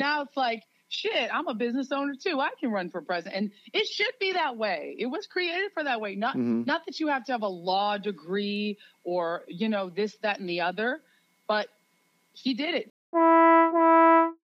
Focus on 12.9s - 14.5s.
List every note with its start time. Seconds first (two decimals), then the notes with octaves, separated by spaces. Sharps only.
13.15 E4
13.74 E4